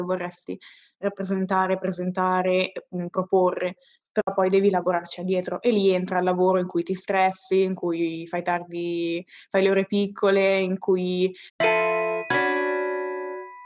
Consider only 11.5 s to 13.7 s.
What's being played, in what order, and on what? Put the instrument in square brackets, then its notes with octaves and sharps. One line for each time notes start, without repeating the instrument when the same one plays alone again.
[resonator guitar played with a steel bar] F3 F4 A4 [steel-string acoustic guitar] E4 [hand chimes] E5 [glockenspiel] B6 D#7
[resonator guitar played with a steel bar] C#4 D4 [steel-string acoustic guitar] F#4 D5 [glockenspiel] B5 B6 [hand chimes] G#6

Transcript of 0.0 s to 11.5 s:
vorresti rappresentare, presentare, mm, proporre, però poi devi lavorarci dietro e lì entra il lavoro in cui ti stressi, in cui fai tardi, fai le ore piccole, in cui